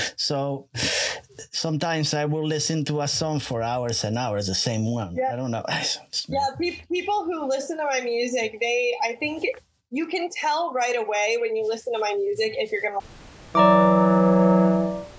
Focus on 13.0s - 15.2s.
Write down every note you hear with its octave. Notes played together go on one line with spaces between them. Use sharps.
E3 F#3 D5 A#5 D6